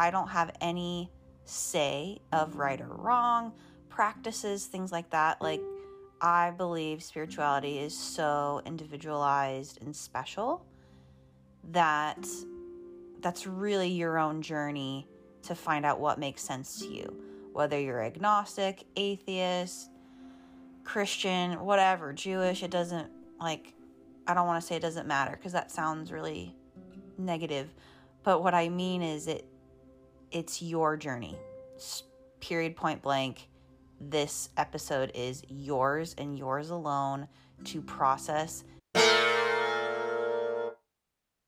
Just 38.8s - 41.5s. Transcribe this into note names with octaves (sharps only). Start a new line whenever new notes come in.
A#2 A3 A#3